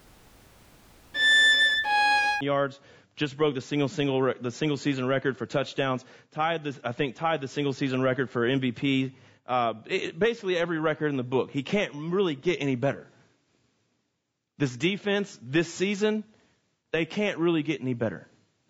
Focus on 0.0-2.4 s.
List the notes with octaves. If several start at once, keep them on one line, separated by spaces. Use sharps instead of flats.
A6
G#5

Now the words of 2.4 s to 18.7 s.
yards, just broke the single single the single season record for touchdowns, tied the I think tied the single season record for MVP. Uh, it, basically every record in the book. He can't really get any better. This defense this season, they can't really get any better.